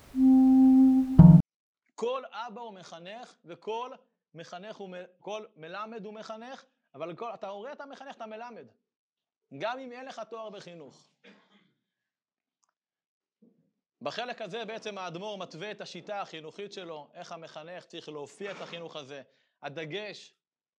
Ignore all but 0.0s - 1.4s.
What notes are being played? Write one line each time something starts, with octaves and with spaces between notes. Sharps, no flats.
C4
D#3 F3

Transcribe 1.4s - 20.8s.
כל אבא הוא מחנך, וכל מחנך הוא, כל מלמד הוא מחנך, אבל כל, אתה הורה, אתה מחנך, אתה מלמד. גם אם אין לך תואר בחינוך. בחלק הזה בעצם האדמו"ר מתווה את השיטה החינוכית שלו, איך המחנך צריך להופיע את החינוך הזה. הדגש